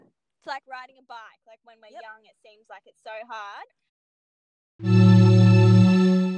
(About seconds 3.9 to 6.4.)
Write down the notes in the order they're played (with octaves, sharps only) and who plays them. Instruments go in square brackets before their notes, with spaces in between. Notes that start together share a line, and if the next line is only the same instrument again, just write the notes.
[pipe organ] A2 [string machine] F#3 A5 E6